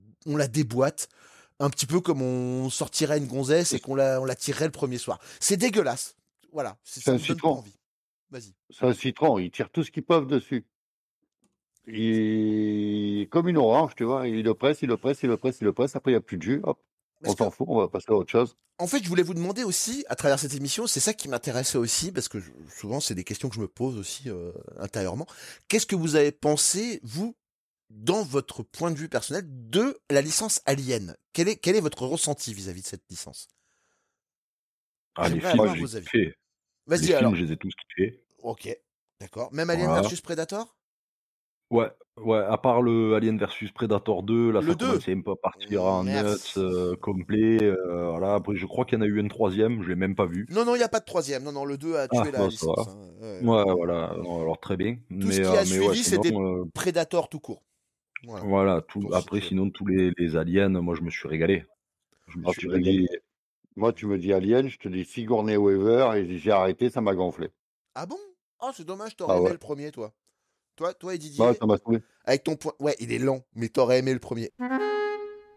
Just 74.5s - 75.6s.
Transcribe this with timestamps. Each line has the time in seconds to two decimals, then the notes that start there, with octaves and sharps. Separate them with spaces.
74.59 B3
74.69 C4
74.79 G#4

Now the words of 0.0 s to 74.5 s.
on la déboîte un petit peu comme on sortirait une gonzesse et qu'on la, on la tirerait le premier soir. C'est dégueulasse. Voilà. C'est un citron. envie. Vas-y. C'est un citron, ils tirent tout ce qu'ils peuvent dessus. Il... Comme une orange, tu vois, il le presse, il le presse, il le presse, il le presse, après il n'y a plus de jus, hop, Parce on s'en que- fout, on va passer à autre chose. En fait, je voulais vous demander aussi, à travers cette émission, c'est ça qui m'intéressait aussi, parce que je- souvent c'est des questions que je me pose aussi euh, intérieurement. Qu'est-ce que vous avez pensé, vous, dans votre point de vue personnel, de la licence Alien quel est, quel est votre ressenti vis-à-vis de cette licence? Ah, les films, avoir vos avis. Vas-y alors. je les ai tous kiffés. Ok, d'accord. Même Alien Voilà. versus Predator? Ouais, ouais, à part le Alien versus Predator 2, là, Le ça 2. commençait un peu à partir en nuts, euh, complet, euh, voilà. Après, je crois qu'il y en a eu un troisième, je l'ai même pas vu. Non, non, il n'y a pas de troisième. Non, non, le 2 a tué Ah, la ça licence. hein. Ouais. Ouais, voilà, non, alors très bien. Tout mais, ce qui euh, a mais suivi, ouais, c'est sinon, des- euh, Predator tout court. Voilà. voilà, tout, après, sinon, tous les, les aliens, moi, je me suis régalé. Je me Moi suis tu, me régalé. dis... Moi, tu me dis Alien, je te dis Sigourney Weaver, et j'ai arrêté, ça m'a gonflé. Ah bon? Oh, c'est dommage, t'aurais Ah aimé ouais. le premier, toi. Toi, toi et Didier, Ouais, ça m'a saoulé. avec ton point... Ouais, il est lent, mais t'aurais aimé le premier.